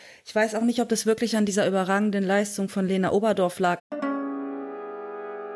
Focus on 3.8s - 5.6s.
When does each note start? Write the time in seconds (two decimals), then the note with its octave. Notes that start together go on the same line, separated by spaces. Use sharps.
3.92 D4
4.02 G3 B3 C#4 E4 G#4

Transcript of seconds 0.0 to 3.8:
ich weiß auch nicht, ob das wirklich an dieser überragenden Leistung von Lena Oberdorf lag,